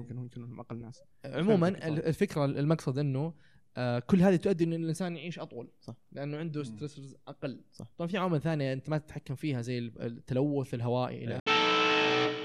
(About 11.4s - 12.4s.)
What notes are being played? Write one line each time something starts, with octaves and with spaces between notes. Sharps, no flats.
D#4 A4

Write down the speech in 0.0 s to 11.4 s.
ممكن هم يكونوا أقل ناس عموما الفكرة المقصد إنه آه، كل هذه تؤدي إن الإنسان يعيش أطول صح. لأنه عنده. stressors أقل صح. طبعا في عوامل ثانية أنت ما تتحكم فيها زي ال- التلوث الهوائي إلى إيه.